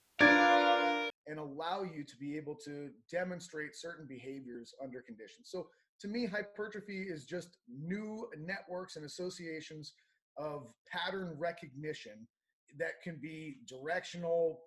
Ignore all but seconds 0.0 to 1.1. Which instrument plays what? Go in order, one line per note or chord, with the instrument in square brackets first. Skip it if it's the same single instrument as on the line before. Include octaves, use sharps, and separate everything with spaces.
[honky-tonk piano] D4 [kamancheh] F4 B4 [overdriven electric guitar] A#4 [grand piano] G#6 A6 D7